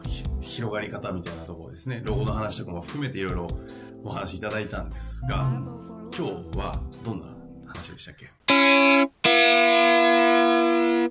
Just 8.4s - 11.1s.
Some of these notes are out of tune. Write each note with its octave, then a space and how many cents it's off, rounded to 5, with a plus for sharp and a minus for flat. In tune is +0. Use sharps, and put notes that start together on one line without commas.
C#4 +0 E4 +40
B3 -45 E4 +45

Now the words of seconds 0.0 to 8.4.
広がり方みたいなところですね、ロゴの話とかも含めていろいろお話いただいたんですが、今日はどんな話でしたっけ？